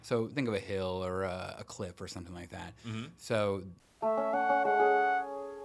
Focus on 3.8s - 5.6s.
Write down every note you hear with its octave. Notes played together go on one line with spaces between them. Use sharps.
A3 E5
C#4
C#4 F#5
C#4
G#3 F#5
G#4